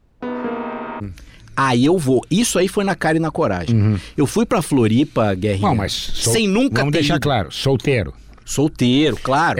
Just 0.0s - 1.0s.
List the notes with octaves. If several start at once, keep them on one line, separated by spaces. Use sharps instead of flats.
C#2 C3 D#3 B3
A#3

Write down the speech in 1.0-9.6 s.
Aí eu vou. Isso aí foi na cara e na coragem. Eu fui pra Floripa, Guerrinha, Não, mas sol- sem nunca Vamos ter deixar ido. claro, solteiro. Solteiro, claro.